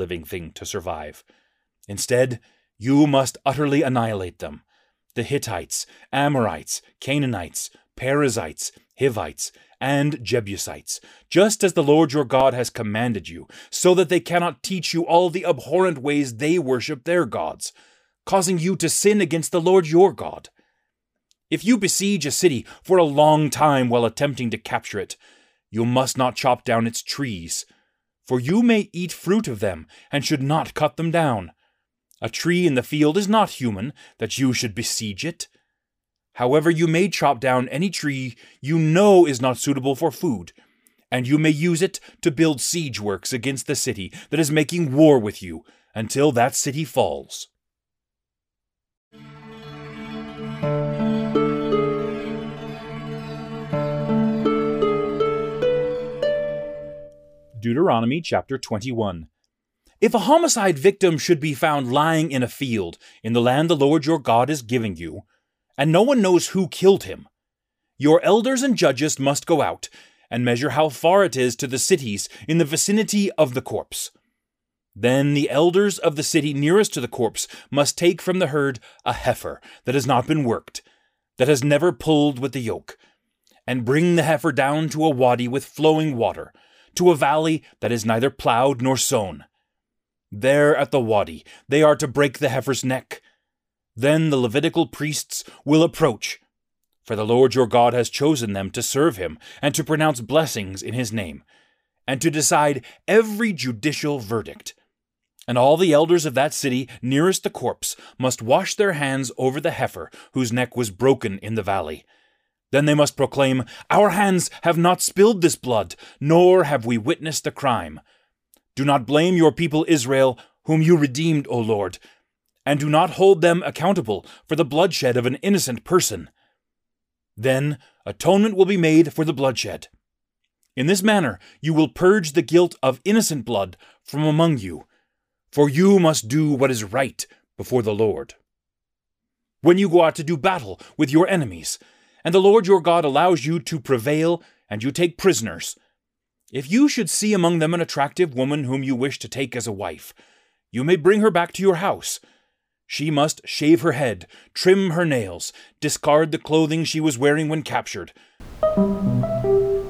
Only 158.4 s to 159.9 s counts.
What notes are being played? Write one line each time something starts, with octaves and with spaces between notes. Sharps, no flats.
D#5
G3
B2
E5
G4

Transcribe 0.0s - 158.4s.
living thing to survive. Instead, you must utterly annihilate them the Hittites, Amorites, Canaanites, Perizzites, Hivites, and Jebusites, just as the Lord your God has commanded you, so that they cannot teach you all the abhorrent ways they worship their gods, causing you to sin against the Lord your God. If you besiege a city for a long time while attempting to capture it, you must not chop down its trees, for you may eat fruit of them, and should not cut them down. A tree in the field is not human, that you should besiege it. However, you may chop down any tree you know is not suitable for food, and you may use it to build siege works against the city that is making war with you until that city falls. Deuteronomy chapter 21. If a homicide victim should be found lying in a field in the land the Lord your God is giving you, and no one knows who killed him, your elders and judges must go out and measure how far it is to the cities in the vicinity of the corpse. Then the elders of the city nearest to the corpse must take from the herd a heifer that has not been worked, that has never pulled with the yoke, and bring the heifer down to a wadi with flowing water, to a valley that is neither plowed nor sown there at the wadi, they are to break the heifer's neck. Then the Levitical priests will approach, for the Lord your God has chosen them to serve him and to pronounce blessings in his name, and to decide every judicial verdict. And all the elders of that city nearest the corpse must wash their hands over the heifer whose neck was broken in the valley. Then they must proclaim, Our hands have not spilled this blood, nor have we witnessed the crime. Do not blame your people Israel, whom you redeemed, O Lord, and do not hold them accountable for the bloodshed of an innocent person. Then atonement will be made for the bloodshed. In this manner you will purge the guilt of innocent blood from among you, for you must do what is right before the Lord. When you go out to do battle with your enemies, and the Lord your God allows you to prevail, and you take prisoners, if you should see among them an attractive woman whom you wish to take as a wife, you may bring her back to your house. She must shave her head, trim her nails, discard the clothing she was wearing when captured,